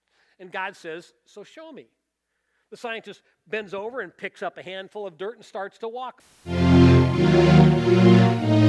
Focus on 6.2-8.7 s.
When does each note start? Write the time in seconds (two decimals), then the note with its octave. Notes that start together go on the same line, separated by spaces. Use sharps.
6.44 F2 C3 F3 F4
7.08 D#2 D#3 F#3 F4
7.72 A#2 F#3 F4
8.37 A2 D#4